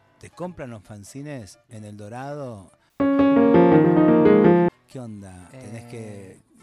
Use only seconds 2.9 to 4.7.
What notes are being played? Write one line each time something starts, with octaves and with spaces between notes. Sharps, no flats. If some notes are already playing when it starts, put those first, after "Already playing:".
C#4
C#4
A#3
F3
D#3
F3
D#4
A#3
G#3
F3